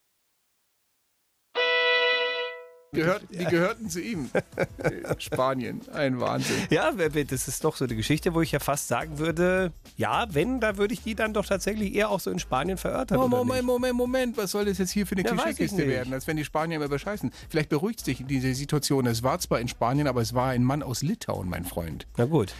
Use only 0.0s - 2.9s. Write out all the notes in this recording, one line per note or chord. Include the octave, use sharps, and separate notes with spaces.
B4 E5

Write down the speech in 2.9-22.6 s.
Die, gehört, die gehörten zu ihm. Spanien, ein Wahnsinn. Ja, das ist doch so eine Geschichte, wo ich ja fast sagen würde, ja, wenn, da würde ich die dann doch tatsächlich eher auch so in Spanien verörtern. Oder Moment, nicht? Moment, Moment, was soll das jetzt hier für eine Ja, Klischeekiste werden, als wenn die Spanier immer bescheißen? Vielleicht beruhigt sich diese Situation. Es war zwar in Spanien, aber es war ein Mann aus Litauen, mein Freund. Na gut.